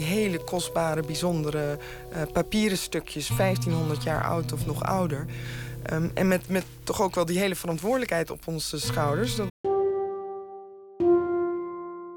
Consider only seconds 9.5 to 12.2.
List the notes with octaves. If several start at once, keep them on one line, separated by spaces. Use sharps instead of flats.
G4
F4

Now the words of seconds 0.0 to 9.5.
hele kostbare, bijzondere eh, papieren stukjes. 1500 jaar oud of nog ouder. Ehm, en met, met toch ook wel die hele verantwoordelijkheid op onze schouders.